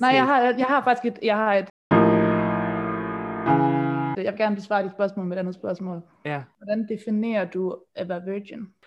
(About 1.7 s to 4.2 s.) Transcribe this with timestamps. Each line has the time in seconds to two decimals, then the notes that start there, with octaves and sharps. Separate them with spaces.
1.91 A1 A2 F3 A#3 D#4
3.46 C#3 E3